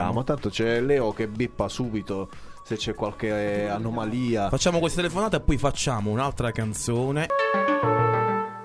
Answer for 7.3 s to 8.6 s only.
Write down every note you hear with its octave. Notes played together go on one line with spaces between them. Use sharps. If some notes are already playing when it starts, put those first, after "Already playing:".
Already playing: C#5
A4
G3
D4
A#2 A4
A#2
G3
G3